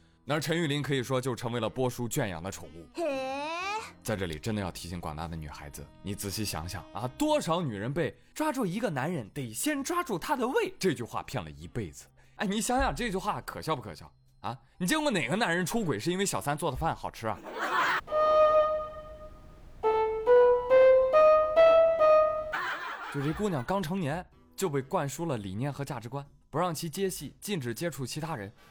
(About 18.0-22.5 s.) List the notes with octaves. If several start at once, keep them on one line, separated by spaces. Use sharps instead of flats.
D#5
A4
B4
C5
D#5
E5
D#5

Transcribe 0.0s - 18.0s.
那陈玉林可以说就成为了波叔圈养的宠物。在这里，真的要提醒广大的女孩子，你仔细想想啊，多少女人被抓住一个男人得先抓住他的胃这句话骗了一辈子。哎，你想想这句话可笑不可笑啊？你见过哪个男人出轨是因为小三做的饭好吃啊？